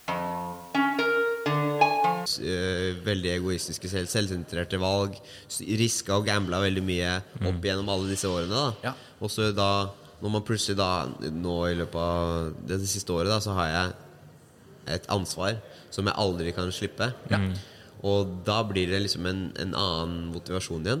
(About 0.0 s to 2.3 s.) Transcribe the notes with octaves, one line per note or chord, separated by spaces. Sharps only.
F2
C#4
A#4
D3
G#5
F3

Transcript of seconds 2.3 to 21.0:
uh, veldig egoistiske, selv, selvsentrerte valg. Riska og gambla veldig mye opp gjennom alle disse årene. da Ja. Og så da, når man plutselig da nå i løpet av det siste året, da så har jeg et ansvar som jeg aldri kan slippe. Og da blir det liksom en, en annen motivasjon igjen.